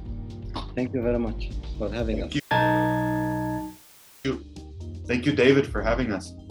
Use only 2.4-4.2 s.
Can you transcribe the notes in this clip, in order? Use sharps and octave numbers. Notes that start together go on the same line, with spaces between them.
B1 D#4 A5 G#6 A6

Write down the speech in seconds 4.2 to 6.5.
Thank you. Thank you, David, for having us,